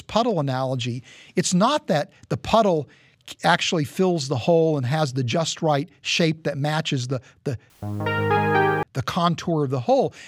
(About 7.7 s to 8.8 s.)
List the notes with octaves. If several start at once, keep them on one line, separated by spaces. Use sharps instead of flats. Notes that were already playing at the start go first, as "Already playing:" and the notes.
G#2
D#3
A#4 A#5
G#2
G#4 G#5
G#3
G#2 G4 G5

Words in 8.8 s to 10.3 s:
the contour of the hole.